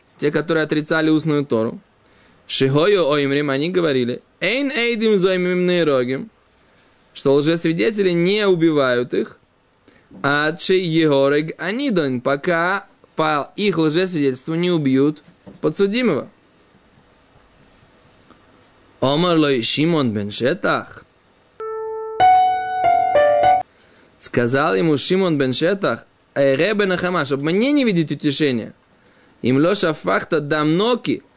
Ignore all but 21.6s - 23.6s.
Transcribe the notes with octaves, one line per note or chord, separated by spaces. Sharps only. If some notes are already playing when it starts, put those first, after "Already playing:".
Already playing: A4
F#5
F5
D5
F#5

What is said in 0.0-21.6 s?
те, которые отрицали устную Тору. Шихою оймрим, они говорили, эйн эйдим зоймим нейрогим, что лжесвидетели не убивают их, а чей егорег анидон, пока по их лжесвидетельству не убьют подсудимого. Омар лой Шимон бен Шетах.